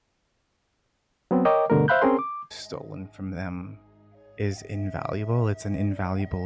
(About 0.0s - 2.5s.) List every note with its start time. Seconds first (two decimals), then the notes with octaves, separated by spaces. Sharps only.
1.31 F#3 B3 C4
1.45 A#4 C#5 D#5 G5 D6
1.70 G2 B2 D3 A3 A#4
1.88 C5 E5 F5 B5 F#6 G6
2.02 C4 C#4 G#4 A#4 C6
2.19 D6